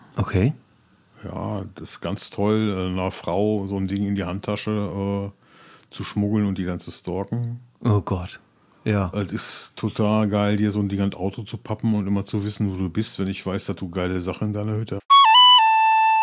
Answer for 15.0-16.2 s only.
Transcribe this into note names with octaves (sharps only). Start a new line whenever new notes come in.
C#6
A5
B5
A5